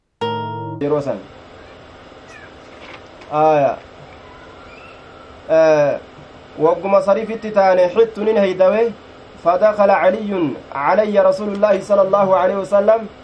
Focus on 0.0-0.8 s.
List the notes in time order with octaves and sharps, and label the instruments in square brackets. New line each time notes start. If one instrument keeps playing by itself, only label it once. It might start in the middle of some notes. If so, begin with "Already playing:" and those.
[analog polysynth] A2 D#3 [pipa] A#4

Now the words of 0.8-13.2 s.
yeroo san aya wagguma sarifitti taane xittunin heydawe فدخل علي علي رسول الله صلى الله عليه وسلم